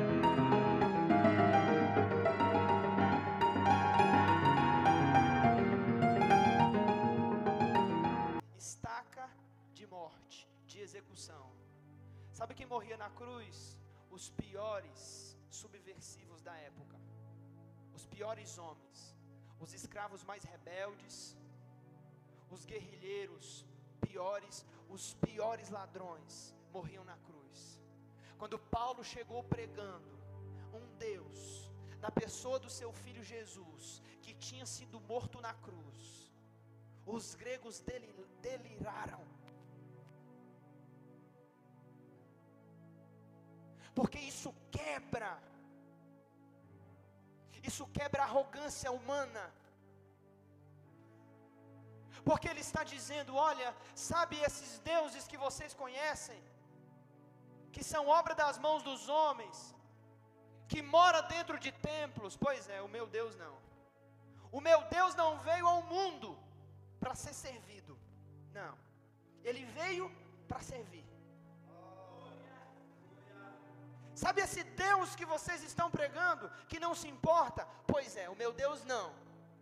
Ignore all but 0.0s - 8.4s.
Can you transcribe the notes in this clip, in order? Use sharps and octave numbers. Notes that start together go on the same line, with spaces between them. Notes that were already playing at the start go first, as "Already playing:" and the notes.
Already playing: C3 E3 G#3
E2
E3 A#5
C3
G#3 G#5
E2
G3 G#5
E3
G#2 F5
G#2 E5
G3 F5
E3 G5
G#2 A#4
G#2
G2 G#4
G3 A#4
G3 E5
G2 A#5
G2 G#5
G3 A#5
G3
G2 G5
G2 G#5
G3
G3 A#5
G2
G5
G2 G#5
G3
A#5
G3 G#5
G2
E3 A#5
C#3 A#5
E2 G#5
E2
E3 G5
C#3
E2 G5
E2
A#2 F5
G3
G3
A#2
A#2 F5
G3
G#5
G3 G5
A#2 G#5
A#2 A#5
G#3
G#3 G#5
A#2
A#2
G#3
G#3 G5
A#2 G#5
G3 A#5
E3
E2 G#5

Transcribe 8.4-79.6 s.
Estaca de morte de execução. Sabe quem morria na cruz? Os piores subversivos da época, os piores homens, os escravos mais rebeldes, os guerrilheiros piores, os piores ladrões morriam na cruz. Quando Paulo chegou pregando um Deus, na pessoa do seu filho Jesus, que tinha sido morto na cruz, os gregos deliraram porque isso quebra, isso quebra a arrogância humana. Porque ele está dizendo: olha, sabe esses deuses que vocês conhecem, que são obra das mãos dos homens, que mora dentro de templos? Pois é, o meu Deus não. O meu Deus não veio ao mundo para ser servido, não, ele veio para servir. Sabe esse Deus que vocês estão pregando, que não se importa? Pois é, o meu Deus não.